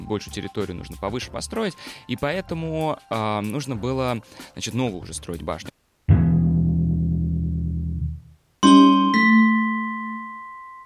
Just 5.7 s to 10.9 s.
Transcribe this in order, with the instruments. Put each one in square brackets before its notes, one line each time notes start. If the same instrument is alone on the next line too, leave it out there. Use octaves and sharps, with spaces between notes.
[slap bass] D#2 B2 E3 B3
[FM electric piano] G3 C#4 D#4 [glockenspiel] C6 G7
[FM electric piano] A3 [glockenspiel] B6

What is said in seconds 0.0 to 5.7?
большую территорию, нужно повыше построить, и поэтому э, нужно было, значит, новую уже строить башню.